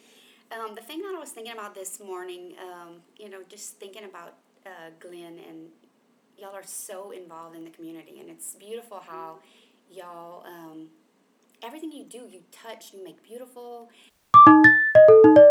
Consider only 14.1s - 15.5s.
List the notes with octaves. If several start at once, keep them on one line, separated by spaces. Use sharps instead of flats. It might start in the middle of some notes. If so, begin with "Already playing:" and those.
D6
D#4
A6
D#5
A4
D#4
D5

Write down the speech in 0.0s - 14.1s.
um, the thing that I was thinking about this morning, um, you know, just thinking about uh, Glenn and y'all are so involved in the community, and it's beautiful how y'all. Um, everything you do, you touch, you make beautiful,